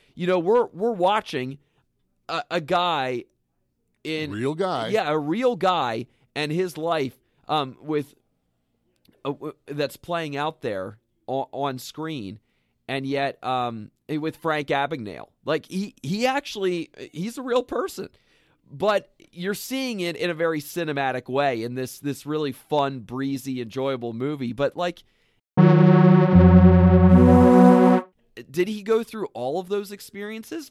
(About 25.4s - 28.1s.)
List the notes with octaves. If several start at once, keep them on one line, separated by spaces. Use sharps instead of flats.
D#3 F#3 F4
F2 F3
B3